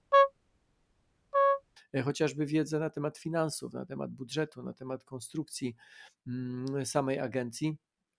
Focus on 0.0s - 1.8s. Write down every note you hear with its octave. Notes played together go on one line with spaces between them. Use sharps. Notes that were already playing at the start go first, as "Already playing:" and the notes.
C#5
C#5